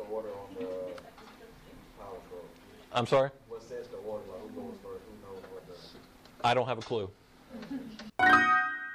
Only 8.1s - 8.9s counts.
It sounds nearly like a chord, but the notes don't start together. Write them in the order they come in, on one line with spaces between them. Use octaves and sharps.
F#5 F#6 A#6 G6 D#6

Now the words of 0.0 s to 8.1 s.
water on the power stroke? I'm sorry? What says the water, like who goes first, who knows what the... I don't have a clue.